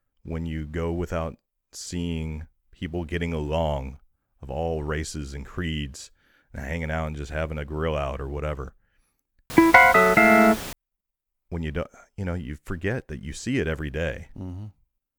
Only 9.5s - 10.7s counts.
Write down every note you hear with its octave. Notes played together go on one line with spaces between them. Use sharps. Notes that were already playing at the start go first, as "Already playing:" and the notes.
E4
C5 F5 F#5 B5
F#3 A4 E5 D#6
G#3 A3 E4 E5 F5